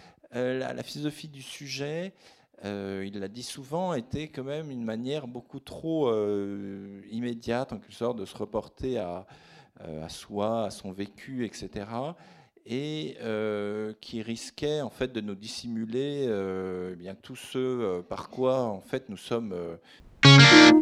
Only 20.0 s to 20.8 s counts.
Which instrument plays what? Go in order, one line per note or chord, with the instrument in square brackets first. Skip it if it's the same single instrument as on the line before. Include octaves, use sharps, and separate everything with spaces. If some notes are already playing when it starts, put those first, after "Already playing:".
[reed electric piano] C#3 [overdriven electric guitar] C#4
[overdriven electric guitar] A#3 D4
[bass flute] D#4 [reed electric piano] F4